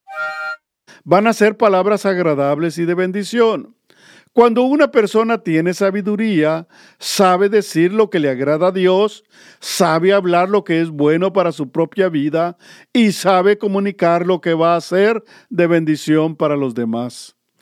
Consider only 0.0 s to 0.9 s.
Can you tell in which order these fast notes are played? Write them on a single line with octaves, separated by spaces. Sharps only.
G5 D#5 F6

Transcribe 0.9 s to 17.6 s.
van a ser palabras agradables y de bendición. Cuando una persona tiene sabiduría, sabe decir lo que le agrada a Dios, sabe hablar lo que es bueno para su propia vida y sabe comunicar lo que va a ser de bendición para los demás.